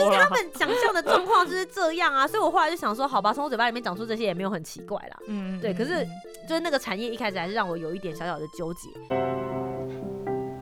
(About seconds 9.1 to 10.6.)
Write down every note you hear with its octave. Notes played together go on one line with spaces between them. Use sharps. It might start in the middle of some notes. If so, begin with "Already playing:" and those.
Already playing: F#2 C3 C5 E5 F#5
C3
C3
C3
G3
C3 G4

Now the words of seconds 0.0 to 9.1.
就是他们想象的状况就是这样啊，所以我后来就想说，好吧，从我嘴巴里面讲出这些也没有很奇怪啦。嗯，对。可是就是那个产业一开始还是让我有一点小小的纠结。